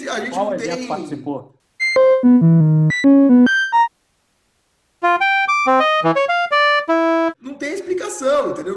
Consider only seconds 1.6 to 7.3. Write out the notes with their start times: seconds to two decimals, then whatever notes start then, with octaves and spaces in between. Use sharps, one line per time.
1.80 C7
1.96 C5
2.23 B3
2.41 E3
2.61 D#3
2.90 B6
3.04 C#4
3.29 B3
3.47 G6
3.72 A#5
5.03 F4
5.21 G5
5.48 D6
5.67 C4
5.80 D#5
6.04 E3
6.16 C#5
6.29 F5
6.52 D5
6.89 E4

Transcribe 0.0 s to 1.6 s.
A gente Qual não tem. Participou?